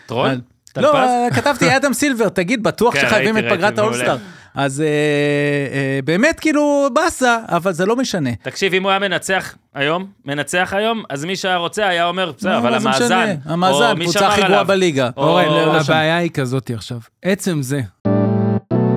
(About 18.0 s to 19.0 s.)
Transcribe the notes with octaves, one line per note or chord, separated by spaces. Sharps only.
A2 G3 D4
B2 F#3 A3 E4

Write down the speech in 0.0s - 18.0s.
טרול? אה? לא, אה, כתבתי אדם סילבר, תגיד, בטוח כן, שחייבים את פגרת. האולסטאר. אז אה, אה, באמת, כאילו, באסה, אבל זה לא משנה. תקשיב, אם הוא היה מנצח היום, מנצח היום, אז מי שהיה רוצה היה אומר, בסדר, לא, אבל מה זה המאזן, משנה? המאזן, קבוצה הכי גרועה. בליגה. או- אורן, לא, לא. הבעיה היא כזאתי עכשיו. עצם זה.